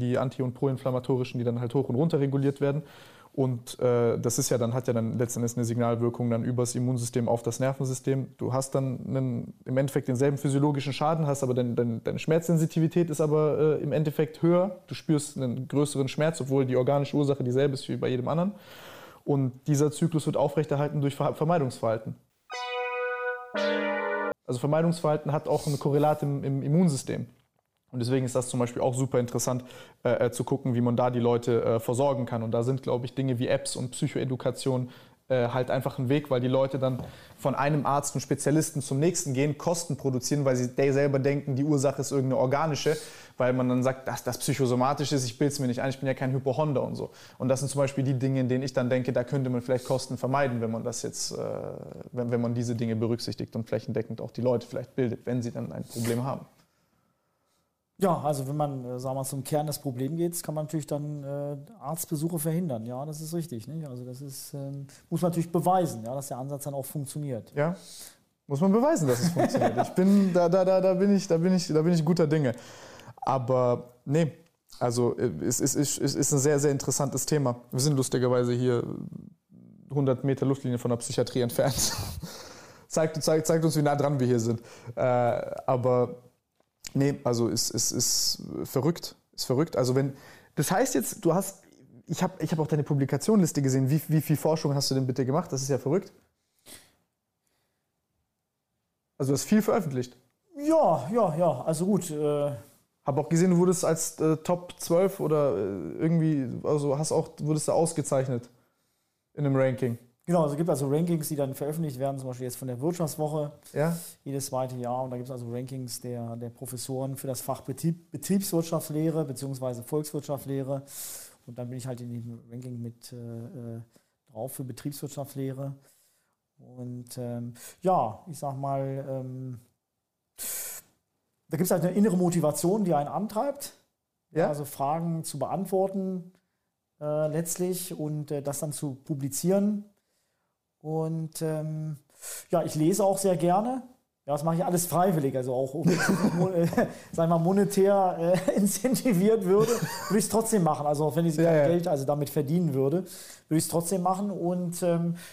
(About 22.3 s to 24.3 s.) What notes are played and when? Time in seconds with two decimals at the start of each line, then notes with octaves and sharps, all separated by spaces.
22.50 B4 F#5 D#6
23.54 G#3 D4 A#4 B4 D5